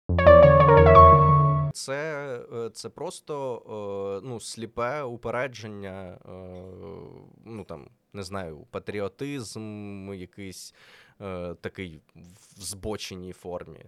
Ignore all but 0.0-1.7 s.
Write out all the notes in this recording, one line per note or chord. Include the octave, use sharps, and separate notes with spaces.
F2
C#5
E2 D5
D3 C#5
D3 C#5
A#4
E2 C#5
E5
F2 C#6
D3
D3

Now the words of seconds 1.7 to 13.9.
Це, е, це просто е, ну, сліпе упередження, е, ну там, не знаю, патріотизм, якийсь е, такий в збоченій формі.